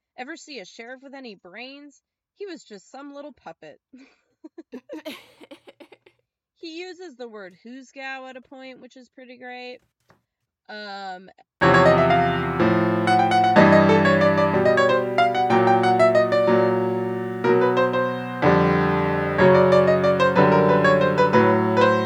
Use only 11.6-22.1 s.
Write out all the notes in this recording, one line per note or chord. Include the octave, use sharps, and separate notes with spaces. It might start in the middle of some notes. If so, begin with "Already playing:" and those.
E2 C3 F3 C#5
C#5
D#5
E5
F5
A2 F3
F#5
G5
F#5
F#5
G2 E3 G3 D#5
D#5
A4
C#5
D5
D5
B2 G3
D#5
C#5
C5
F5
F#5
A#2 F#3 G5
G5
F#5
E5
D#5
D5
A#2 F#3
B2 F#3 A#4
B4
C5
C5
F2 D3 G3
F#2 C#3 F#3 C#5
D5
D5
D#5
D5
C5
F#2 D3 G3 B4
A#4
B4
C#5
C5
B4
A2 F#3 B4
B4
C5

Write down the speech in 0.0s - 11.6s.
Ever see a sheriff with any brains? He was just some little puppet. he uses the word hoosgow at a point, which is pretty great. Um,